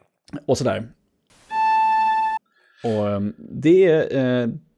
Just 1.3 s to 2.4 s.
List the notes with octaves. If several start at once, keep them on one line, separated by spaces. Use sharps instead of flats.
A5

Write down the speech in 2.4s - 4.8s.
Och ehm, det är, eh,